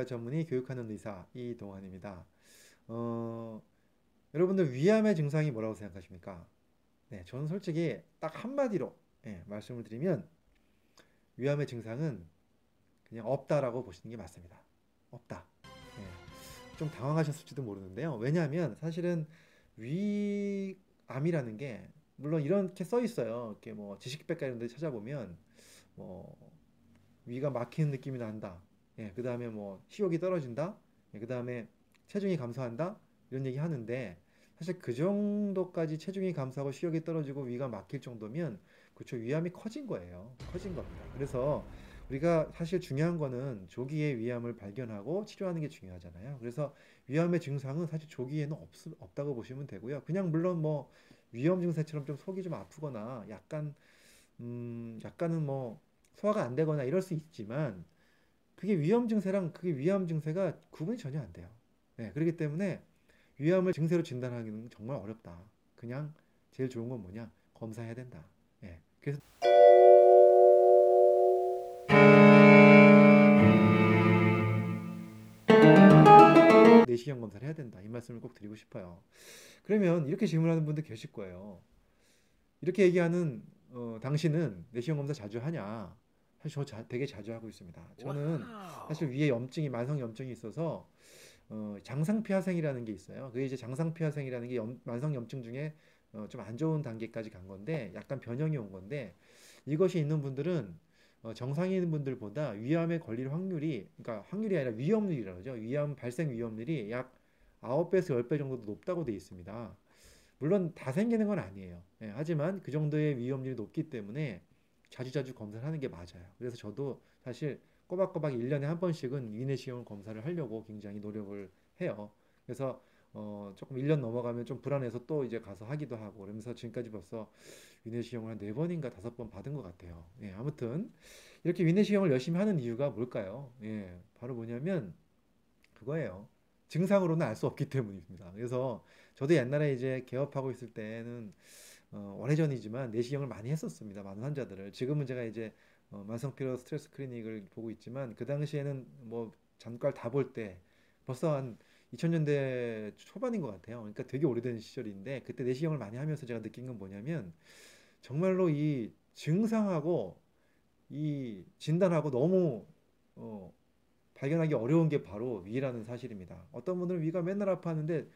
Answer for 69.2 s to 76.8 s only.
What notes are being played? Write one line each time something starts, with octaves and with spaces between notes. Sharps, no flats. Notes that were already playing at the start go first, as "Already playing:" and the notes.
F#4 B4 C#5 D5 F5
D3 G#3
A2 F3
A3
D#3
G3
D#2
G#4
E4
E4
A3
A#3